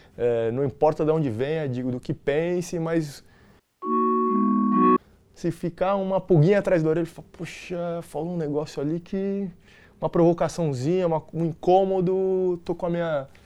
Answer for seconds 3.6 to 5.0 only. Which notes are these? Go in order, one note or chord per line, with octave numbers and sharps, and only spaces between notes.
A#3 D#4 F#4 C#6
G#3 B3 D#4
F#3 B3 D#4 F#4 C#6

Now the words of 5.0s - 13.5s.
se ficar uma pulguinha atrás da orelha, fala, puxa, falou um negócio ali que. uma provocaçãozinha, uma, um incômodo, tô com a minha